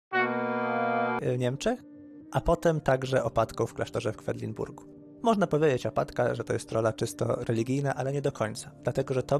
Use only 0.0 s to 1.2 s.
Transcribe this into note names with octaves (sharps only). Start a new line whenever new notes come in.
B2 A#3 F#4